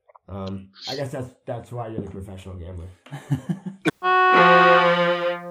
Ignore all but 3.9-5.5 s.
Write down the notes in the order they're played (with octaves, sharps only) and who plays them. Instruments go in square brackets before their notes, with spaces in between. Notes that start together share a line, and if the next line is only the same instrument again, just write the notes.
[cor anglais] F#4
[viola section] F3